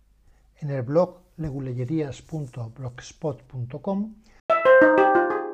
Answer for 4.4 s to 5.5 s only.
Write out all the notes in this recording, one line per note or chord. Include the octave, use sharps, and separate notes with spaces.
E5
C5
D#4
G4
F4
G#4